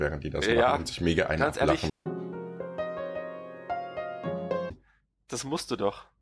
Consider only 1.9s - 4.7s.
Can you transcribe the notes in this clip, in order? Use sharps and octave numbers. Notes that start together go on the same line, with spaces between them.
C3 F3 G#3 C#4 F#4
A#4
C5
D#5
C#5
D#5
F5
D#5
F#2 F3 G#3 C#4 C#5
C5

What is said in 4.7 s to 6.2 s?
ehrlich. Das musst du doch.